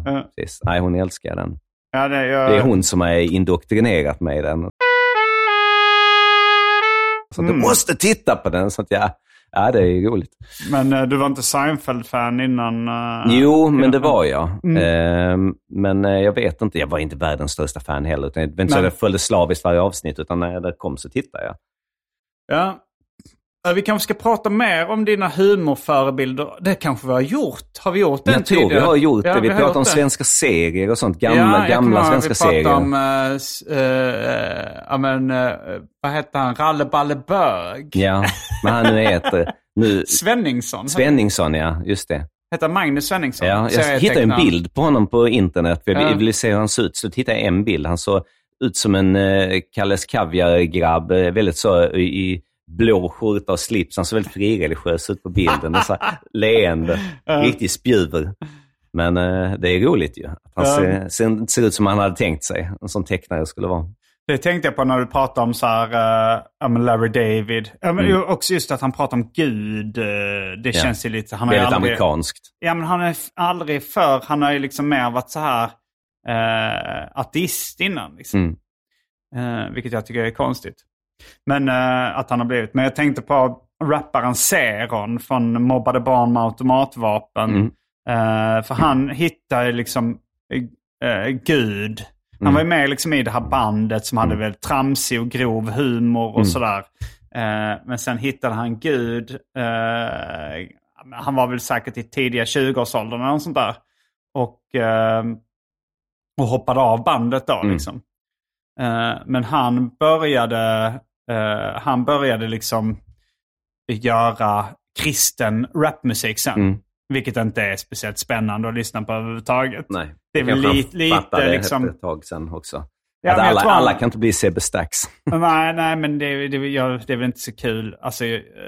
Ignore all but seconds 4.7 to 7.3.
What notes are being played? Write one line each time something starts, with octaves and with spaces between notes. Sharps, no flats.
B4
A4
G#4
A4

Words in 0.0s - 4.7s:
Ja. Precis. Nej, hon älskar den. Ja, det, jag, Det är hon som har indoktrinerat mig i den.